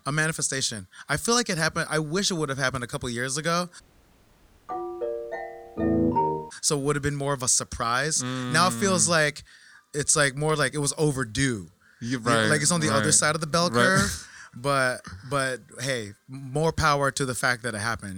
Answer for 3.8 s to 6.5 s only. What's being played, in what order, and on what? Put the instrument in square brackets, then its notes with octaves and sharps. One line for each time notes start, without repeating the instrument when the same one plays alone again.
[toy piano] F4 F#5 D6
A#4 D5
E5 F5 G5
[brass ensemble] E2 A2 [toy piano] A4 E5
[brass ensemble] D#2 [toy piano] A#5 B5